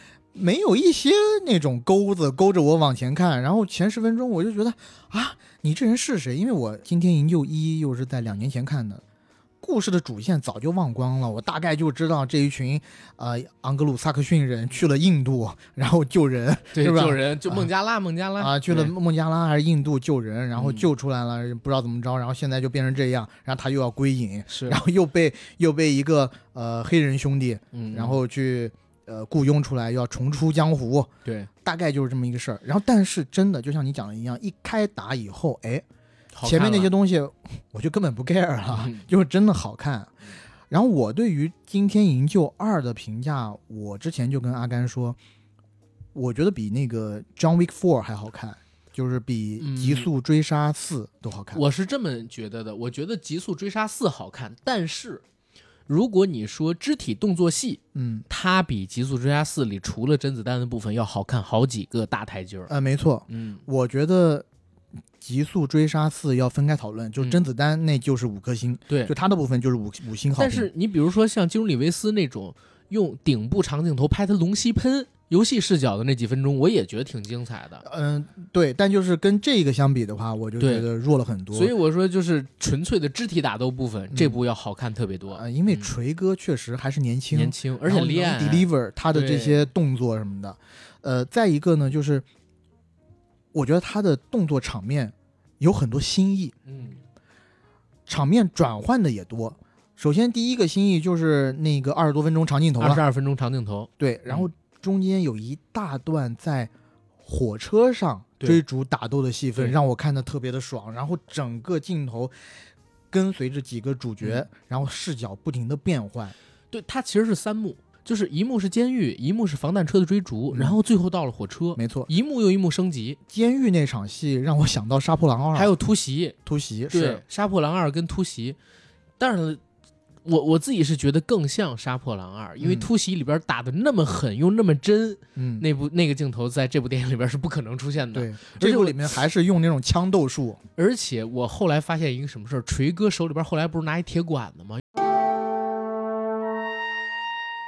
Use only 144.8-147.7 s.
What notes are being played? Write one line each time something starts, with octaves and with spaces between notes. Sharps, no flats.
A3 G4
A#5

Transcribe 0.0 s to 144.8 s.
没有一些那种钩子勾着我往前看，然后前十分钟我就觉得啊，你这人是谁？因为我今天营救一又是在两年前看的。故事的主线早就忘光了，我大概就知道这一群呃昂格鲁萨克逊人去了印度，然后救人，对，是吧？救人就孟加拉，孟加拉。啊，去了孟加拉还是印度救人，然后嗯。救出来了，不知道怎么着，然后现在就变成这样，然后他又要归隐，是，然后又被又被一个呃黑人兄弟，嗯，然后去呃雇佣出来，要重出江湖，对，大概就是这么一个事儿。然后但是真的就像你讲的一样，一开打以后，哎，好前面那些东西 我就根本不 care 了，嗯 就是真的好看。然后我对于《惊天营救二》的评价，我之前就跟阿甘说，我觉得比那个《John Wick Four》还好看，就是比嗯《极速追杀四》都好看。我是这么觉得的，我觉得《极速追杀四》好看，但是如果你说肢体动作戏，嗯它比《极速追杀四》里除了甄子丹的部分要好看好几个大台阶儿。呃，没错，嗯，我觉得《极速追杀四》要分开讨论，就甄子丹那就是五颗星，对就。他的部分就是五五星好评。但是你比如说像基努里维斯那种用顶部长镜头拍他龙吸喷游戏视角的那几分钟，我也觉得挺精彩的。嗯、对，但就是跟这个相比的话，我就觉得弱了很多。所以我说，就是纯粹的肢体打斗部分，这部要好看特别多。呃，因为嗯锤哥确实还是年轻，年轻，而且然后能练 deliver 他的这些动作什么的。呃，再一个呢，就是我觉得他的动作场面有很多新意，嗯，场面转换的也多。首先第一个新意就是那个二十多分钟长镜头了，二十二分钟长镜头，对，然后中间有一大段在火车上追逐打斗的戏份，让我看的特别的爽。然后整个镜头跟随着几个主角，嗯然后视角不停的变换。对，它其实是三幕，就是一幕是监狱，一幕是防弹车的追逐，嗯。然后最后到了火车，没错，一幕又一幕升级，监狱那场戏让我想到《杀破狼二》，还有突袭，突袭，对是，杀破狼二跟突袭，但是。我我自己是觉得更像《杀破狼二》，因为嗯。突袭里边打的那么狠又那么真，嗯，那部那个镜头在这部电影里边是不可能出现的。对，这部里面还是用那种枪斗术，而且我后来发现一个什么事儿，锤哥手里边后来不是拿一铁管子吗？